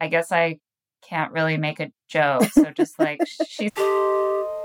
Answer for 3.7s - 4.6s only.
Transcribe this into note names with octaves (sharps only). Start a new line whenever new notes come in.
G4 A4 C5 D#5